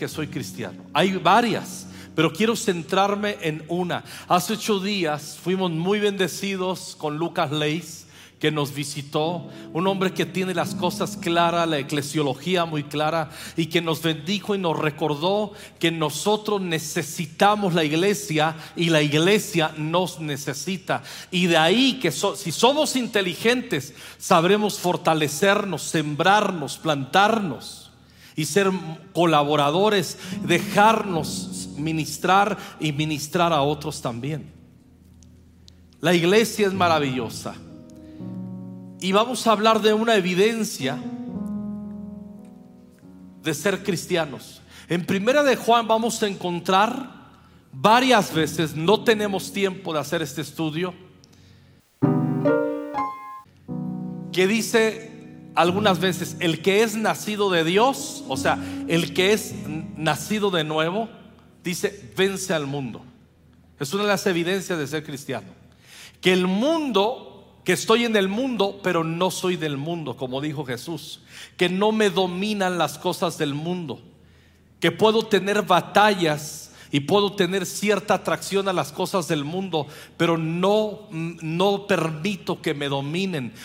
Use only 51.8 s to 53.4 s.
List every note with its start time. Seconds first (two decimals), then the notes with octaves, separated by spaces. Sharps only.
52.02 C3 D#3 G3 B3
52.45 D4 A#4 C5
52.94 G#5 C6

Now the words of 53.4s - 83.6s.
que dice algunas veces, el que es nacido de Dios, o sea, el que es nacido de nuevo, dice, vence al mundo. Es una de las evidencias de ser cristiano. Que el mundo que estoy en el mundo, pero no soy del mundo, como dijo Jesús, que no me dominan las cosas del mundo, que puedo tener batallas y puedo tener cierta atracción a las cosas del mundo, pero no, no permito que me dominen.